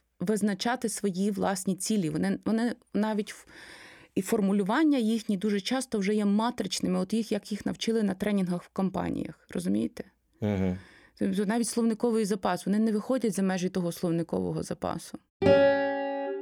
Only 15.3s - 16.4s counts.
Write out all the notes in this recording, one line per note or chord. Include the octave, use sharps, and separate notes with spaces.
C#4 G4